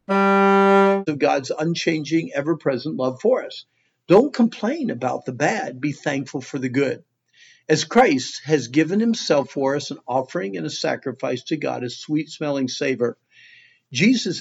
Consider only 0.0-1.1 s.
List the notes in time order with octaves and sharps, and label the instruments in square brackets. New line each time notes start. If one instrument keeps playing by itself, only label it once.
[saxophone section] G3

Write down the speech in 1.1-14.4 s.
of God's unchanging, ever present love for us. Don't complain about the bad, be thankful for the good. As Christ has given himself for us an offering and a sacrifice to God, a sweet smelling savor, Jesus